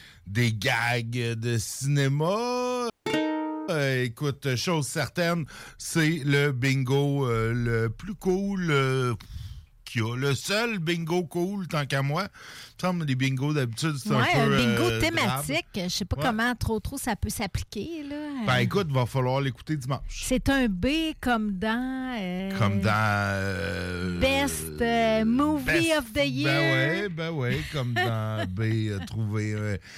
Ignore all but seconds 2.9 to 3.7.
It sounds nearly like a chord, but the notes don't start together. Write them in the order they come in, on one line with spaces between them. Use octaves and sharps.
A4 A#4 D#4